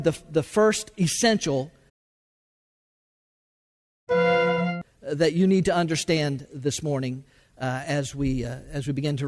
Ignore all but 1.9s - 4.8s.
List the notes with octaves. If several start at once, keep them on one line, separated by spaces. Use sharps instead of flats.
F3 B4 F5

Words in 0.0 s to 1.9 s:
the, the first essential